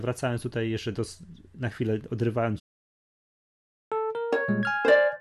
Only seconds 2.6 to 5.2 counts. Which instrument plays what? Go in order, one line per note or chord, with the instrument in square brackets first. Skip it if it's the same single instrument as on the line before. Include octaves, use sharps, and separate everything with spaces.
[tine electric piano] A4
A#4
[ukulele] C#5
[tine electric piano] A#2 G3 G#3
G#5 F6 G#6
[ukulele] C5 D5